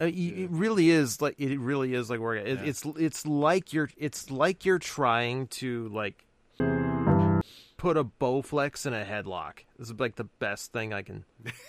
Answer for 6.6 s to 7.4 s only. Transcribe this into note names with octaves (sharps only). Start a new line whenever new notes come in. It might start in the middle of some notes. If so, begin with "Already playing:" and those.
Already playing: E2 C3 E3 G#4 C5
G2 E3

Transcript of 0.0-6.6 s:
Uh, y It really is like it really is like working. It, Yeah. It's it's like you're it's like you're trying to like